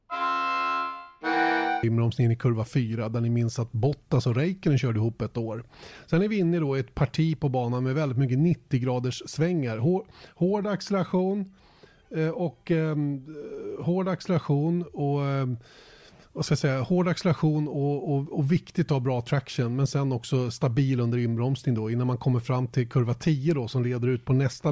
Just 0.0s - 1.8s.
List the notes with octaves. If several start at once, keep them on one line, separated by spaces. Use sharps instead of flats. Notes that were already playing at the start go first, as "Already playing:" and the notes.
F5 C6 E6
E3 A#3 F#5 G5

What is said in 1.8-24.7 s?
inbromsning i kurva 4 där ni minns att Bottas och Räikkönen körde ihop ett år. Sen är vi inne då i ett parti på banan med väldigt mycket 90 graders svängar. Hår, hård acceleration Eh, och eh, hård acceleration och ehm, vad ska jag säga, hård acceleration och, och, och viktigt att ha bra traction men sen också stabil under inbromsning då innan man kommer fram till kurva 10 då som leder ut på nästa